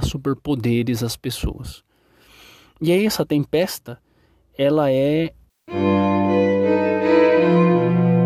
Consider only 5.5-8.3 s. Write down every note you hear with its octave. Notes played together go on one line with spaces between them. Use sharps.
G2 F4
B4
D#4 A4
D#4 E4 B4
F3 F4
B2 F3